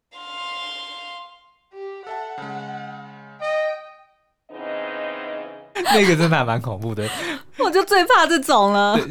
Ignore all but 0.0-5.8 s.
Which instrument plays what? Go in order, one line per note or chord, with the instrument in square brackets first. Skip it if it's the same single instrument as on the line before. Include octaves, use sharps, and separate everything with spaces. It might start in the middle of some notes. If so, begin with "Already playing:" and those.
[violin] F5 C6
[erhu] G4
[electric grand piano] A4 E5 A5 [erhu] F#5
[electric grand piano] C#3 G#3
[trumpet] D#5 [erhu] G5
[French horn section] C#3 E3 B3 C4 D#4 D#5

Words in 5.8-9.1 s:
那个真的还蛮恐怖的。我就最怕这种了。